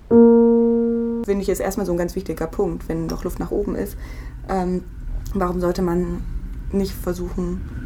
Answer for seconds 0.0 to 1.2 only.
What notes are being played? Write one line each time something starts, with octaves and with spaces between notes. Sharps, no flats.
A#3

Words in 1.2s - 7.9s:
finde ich jetzt erstmal so ein ganz wichtiger Punkt, wenn doch Luft nach oben ist. Ähm, warum sollte man nicht versuchen,